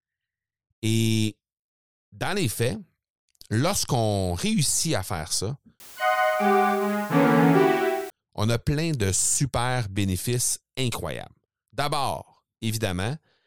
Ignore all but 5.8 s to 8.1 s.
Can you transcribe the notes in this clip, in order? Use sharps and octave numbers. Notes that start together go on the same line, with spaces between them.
D#5 F#5 C6 F#6
G#3 G4 F#5 D6
G#3
D3 E3 A#3 B3 C#4
E4 F#4 G4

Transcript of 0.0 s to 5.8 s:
Et dans les faits, lorsqu'on réussit à faire ça,